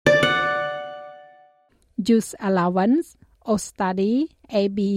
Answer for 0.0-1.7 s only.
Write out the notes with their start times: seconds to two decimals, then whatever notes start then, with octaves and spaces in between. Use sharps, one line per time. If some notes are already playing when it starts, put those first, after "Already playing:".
0.06 D5
0.23 F#5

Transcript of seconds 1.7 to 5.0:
Youth Allowance O Study AB